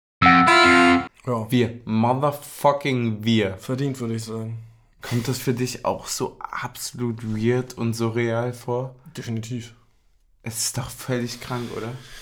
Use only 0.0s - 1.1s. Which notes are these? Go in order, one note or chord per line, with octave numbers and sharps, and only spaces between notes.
F2 F#5 E6
E4 F4
F2